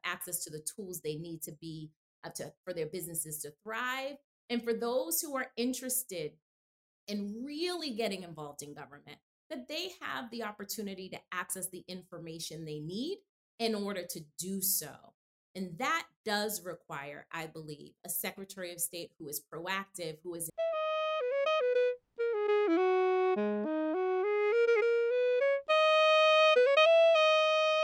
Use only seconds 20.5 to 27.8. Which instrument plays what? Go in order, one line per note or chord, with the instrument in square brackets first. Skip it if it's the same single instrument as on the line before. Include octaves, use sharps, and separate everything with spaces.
[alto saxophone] E5
D#5
B4
C#5
D#5
B4
B4
A#4
G#4
G#4
E4
F#4
G#3
D#4
F#4
G#4
A#4
A#4
G#4
A#4
B4
C#5
D#5
B4
C#5
D#5
E5
D#5